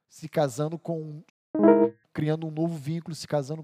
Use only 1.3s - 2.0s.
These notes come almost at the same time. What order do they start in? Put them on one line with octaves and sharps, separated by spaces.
D#4 G#3 E4 A#4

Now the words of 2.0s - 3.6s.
criando um novo vínculo, se casando